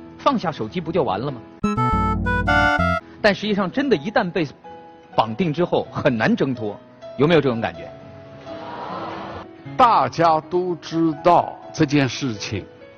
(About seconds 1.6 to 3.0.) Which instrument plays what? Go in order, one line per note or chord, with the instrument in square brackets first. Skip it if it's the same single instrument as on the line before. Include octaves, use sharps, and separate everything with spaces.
[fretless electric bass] G#3 [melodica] E6
[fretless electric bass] B2 [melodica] A4
[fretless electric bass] A1 F#2 A2
[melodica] B4
D4 F5 F#5
[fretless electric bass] F2 [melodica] E5 F5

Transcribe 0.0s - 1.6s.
放下手机不就完了吗？